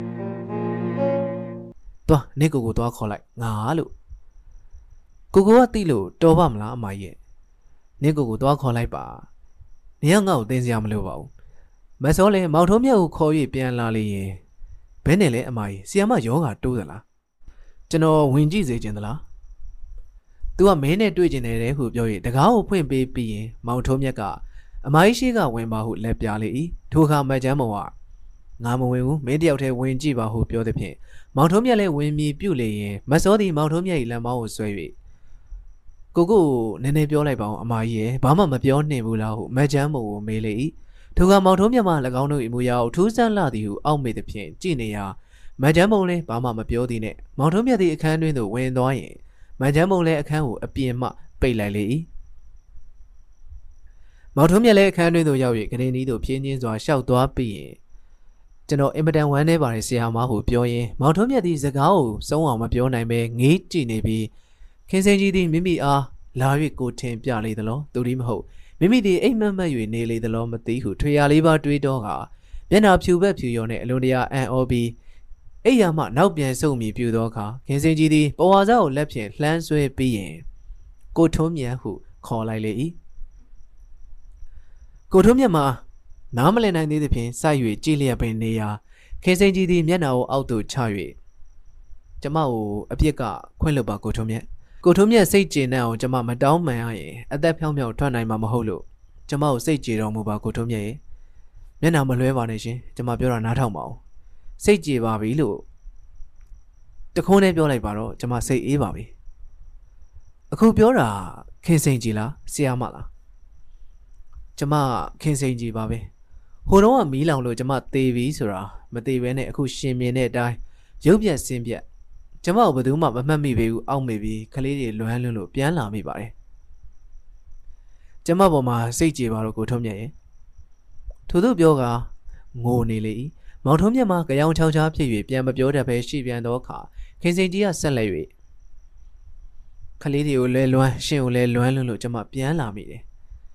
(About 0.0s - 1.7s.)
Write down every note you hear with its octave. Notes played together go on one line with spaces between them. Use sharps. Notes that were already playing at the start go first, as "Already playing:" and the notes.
Already playing: A#2 F3
G3
A#2 F3 G#3
C#4